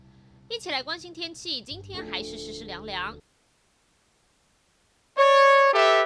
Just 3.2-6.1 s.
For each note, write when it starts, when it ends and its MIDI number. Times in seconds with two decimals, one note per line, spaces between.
5.18 5.69 73
5.18 5.69 74
5.74 6.04 67
5.74 6.04 69
5.74 6.04 71
5.74 6.04 76